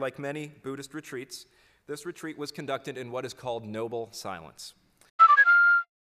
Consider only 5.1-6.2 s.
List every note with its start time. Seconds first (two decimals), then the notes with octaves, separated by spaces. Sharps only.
5.20 E6
5.28 D6
5.37 G#6
5.45 F6